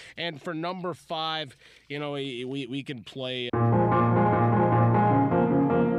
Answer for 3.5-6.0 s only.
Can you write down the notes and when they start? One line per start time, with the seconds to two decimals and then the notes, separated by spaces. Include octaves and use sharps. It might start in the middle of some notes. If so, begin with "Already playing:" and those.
3.53 A#2
3.72 F3 G#3
3.92 A#2
4.12 F3 G#3
4.32 A#2
4.52 F3 G#3
4.72 A#2
4.91 F3 G#3
5.10 C#3
5.31 F3 A#3
5.50 C#3
5.70 F3 A#3